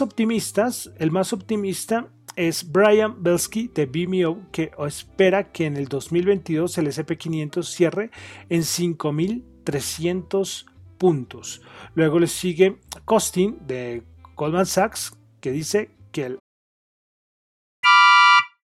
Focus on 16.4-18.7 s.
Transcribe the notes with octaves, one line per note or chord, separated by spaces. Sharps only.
B5 D6 F6